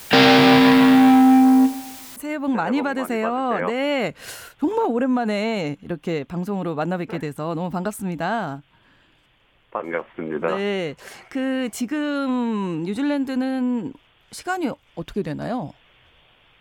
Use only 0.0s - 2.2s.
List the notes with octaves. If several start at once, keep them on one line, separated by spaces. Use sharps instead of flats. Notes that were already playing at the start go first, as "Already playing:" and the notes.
C4 A#4 D5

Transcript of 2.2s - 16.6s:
새해 복 많이, 받으세요. 많이 받으세요. 네, 정말 오랜만에 이렇게 방송으로 만나 뵙게 돼서 너무 반갑습니다. 반갑습니다. 네, 그 지금 뉴질랜드는 시간이 어떻게 되나요?